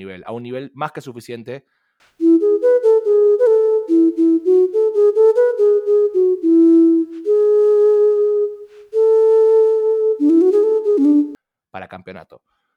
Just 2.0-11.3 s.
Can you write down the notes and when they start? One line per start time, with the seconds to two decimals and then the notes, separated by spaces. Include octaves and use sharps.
2.21 E4
2.41 G#4
2.62 B4
2.83 A4
3.05 G#4
3.39 B4
3.47 A4
3.89 E4
4.17 E4
4.45 F#4
4.73 A4
4.94 G#4
5.16 A4
5.36 B4
5.58 G#4
5.86 G#4
6.14 F#4
6.42 E4
7.26 G#4
8.94 A4
10.19 D4
10.30 E4
10.41 F#4
10.52 G#4
10.63 A4
10.85 G#4
10.98 C#4
11.05 D4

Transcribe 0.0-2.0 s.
nivel, a un nivel más que suficiente